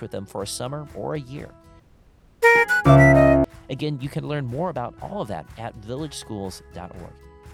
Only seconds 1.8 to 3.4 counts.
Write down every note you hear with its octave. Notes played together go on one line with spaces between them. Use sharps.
A#4
G#4
F#6
C#2 E5 D6
B6
D#5